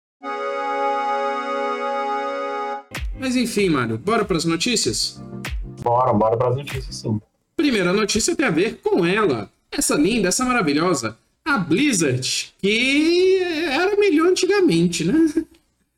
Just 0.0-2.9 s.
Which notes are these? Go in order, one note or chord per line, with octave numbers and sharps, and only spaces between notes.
B3 C#4 G#4 F#5